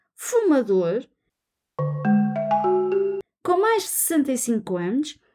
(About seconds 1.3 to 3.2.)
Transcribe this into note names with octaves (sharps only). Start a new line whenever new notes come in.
D3
G#3
E5
G#5
F#4
G4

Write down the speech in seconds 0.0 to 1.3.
fumador